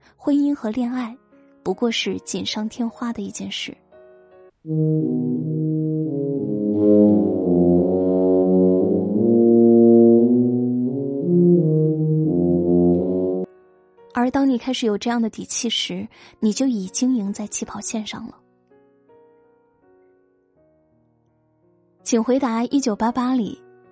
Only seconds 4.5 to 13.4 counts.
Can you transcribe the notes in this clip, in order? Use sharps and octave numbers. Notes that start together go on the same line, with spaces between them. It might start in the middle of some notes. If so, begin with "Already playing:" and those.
D#3
B2
D#3
C#3
G#2
G#2
F#2
F2
F#2
F#2
G#2
A#2
B2
C#3
F3
D#3
D#3
F2
F2
F#2